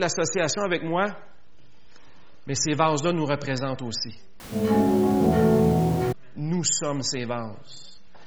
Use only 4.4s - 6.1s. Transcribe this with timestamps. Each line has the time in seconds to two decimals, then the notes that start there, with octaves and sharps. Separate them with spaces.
4.51 G#2 A3
4.69 G#3 C#4 F#4
4.86 G#2 F#3
5.03 G#3 C#4 F#4
5.20 E2 A3
5.37 B2 F#3
5.54 E2
5.72 B2 F#3
5.89 B2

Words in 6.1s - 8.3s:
Nous sommes ces vases.